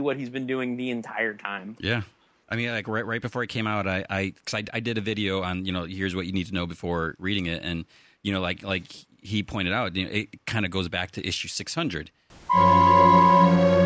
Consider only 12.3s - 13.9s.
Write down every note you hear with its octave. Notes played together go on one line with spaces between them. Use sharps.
F#2 F3 C#5 B5 C6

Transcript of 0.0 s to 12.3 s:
what he's been doing the entire time. Yeah. I mean, like right right before it came out, I I, cause I I did a video on you know here's what you need to know before reading it, and you know like like he pointed out, you know, it kind of goes back to issue 600,